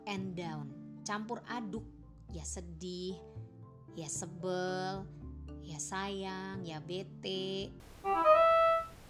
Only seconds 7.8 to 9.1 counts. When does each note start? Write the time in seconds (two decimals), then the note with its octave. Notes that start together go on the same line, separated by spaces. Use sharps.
8.04 G4
8.14 E4
8.24 D#5
8.34 E5